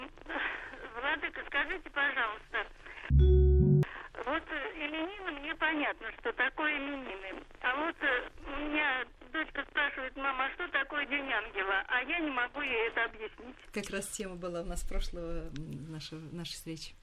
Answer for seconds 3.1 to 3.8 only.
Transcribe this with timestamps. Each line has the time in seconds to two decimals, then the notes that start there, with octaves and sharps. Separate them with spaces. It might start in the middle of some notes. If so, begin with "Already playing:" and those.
Already playing: C#2 C#3 A#3
3.19 F#4
3.60 D3 G3 A#3